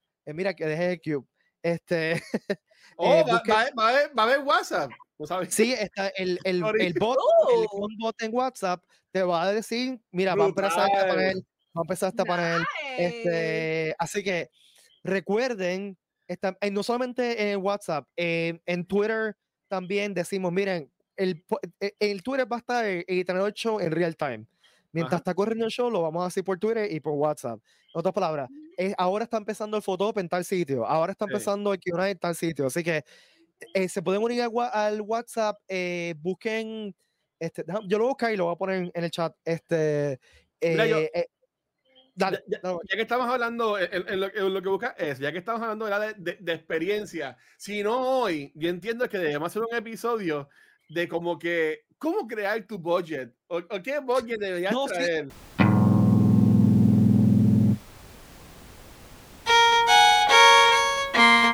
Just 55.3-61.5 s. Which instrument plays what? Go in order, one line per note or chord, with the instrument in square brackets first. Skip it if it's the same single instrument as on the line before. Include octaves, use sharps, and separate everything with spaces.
[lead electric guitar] B1 G#2
[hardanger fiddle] A#4
F#5 G#5
A#4 C#5
C#5
A#3 C6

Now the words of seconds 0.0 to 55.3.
Eh, mira que dejé el cube. Este, oh, va, a haber WhatsApp. Sí, está el, el, el, bot, el oh. bot en WhatsApp te va a decir, mira, va a empezar este panel, va a empezar este panel. Este, así que recuerden está, no solamente en WhatsApp, en Twitter también decimos, miren, el, el Twitter va a estar el show en real time. Mientras está corriendo el show, lo vamos a hacer por Twitter y por WhatsApp. En otras palabras, es, ahora está empezando el Photop en tal sitio, ahora está empezando el Q&A en tal sitio. Así que eh, se pueden unir al, WhatsApp, eh, busquen, este, yo lo busco y lo voy a poner en, el chat. Este, eh, Dale, ya, que estamos hablando, en, lo, que busca es, ya que estamos hablando de, de, experiencia, si no hoy, yo entiendo que debemos hacer un episodio de como que cómo crear tu budget o, qué budget deberías no, traer.